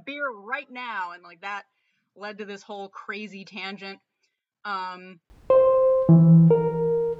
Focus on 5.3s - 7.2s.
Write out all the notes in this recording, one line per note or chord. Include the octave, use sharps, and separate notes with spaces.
C5
E3
A#4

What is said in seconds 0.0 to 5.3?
beer right now," and like that led to this whole crazy tangent. Um,